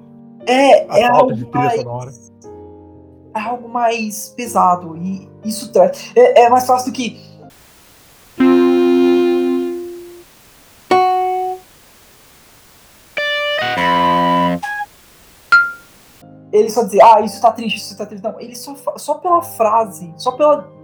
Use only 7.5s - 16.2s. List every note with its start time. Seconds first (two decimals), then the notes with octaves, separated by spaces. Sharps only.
8.40 C4 F4
10.91 F#4
13.18 D5
13.59 D#5 F#5
13.77 F2 B5
14.62 G#5
15.52 F6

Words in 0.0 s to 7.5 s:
É, A é falta algo mais, sonora. é algo mais pesado e isso traz. É, é mais fácil do que